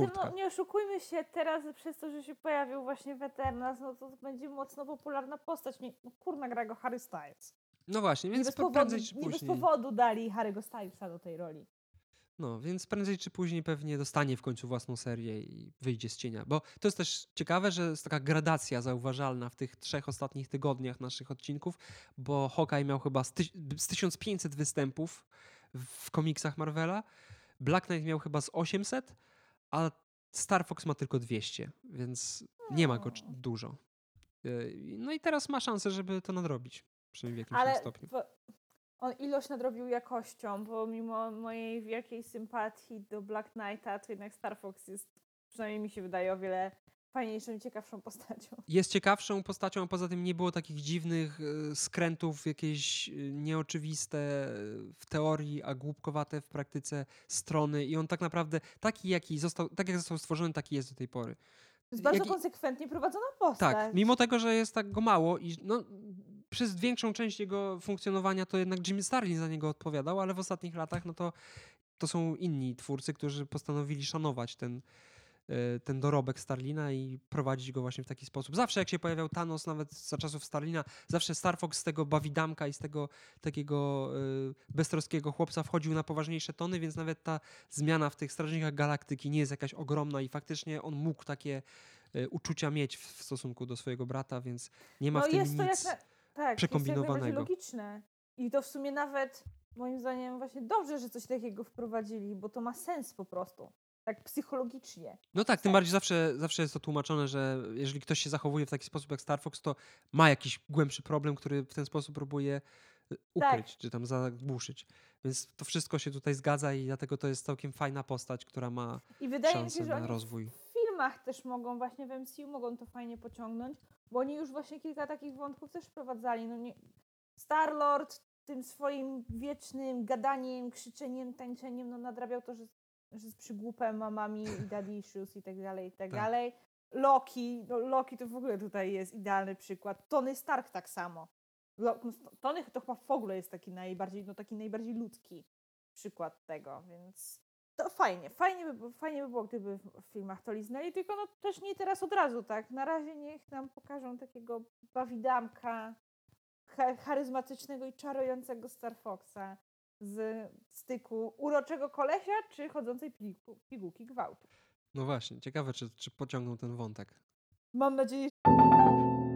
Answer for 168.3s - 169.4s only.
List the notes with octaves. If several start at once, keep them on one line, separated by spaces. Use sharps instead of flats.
E2 B2 A3 C4 A5
A5
A5
G5
B2 A3 C4 A5